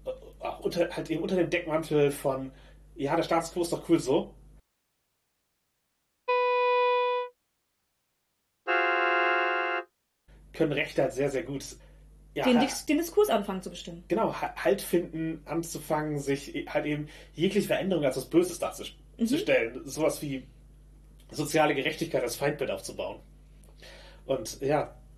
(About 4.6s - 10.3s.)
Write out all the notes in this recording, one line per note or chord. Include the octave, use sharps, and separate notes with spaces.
B4
F4 F#4 G#4 C5 E6 F6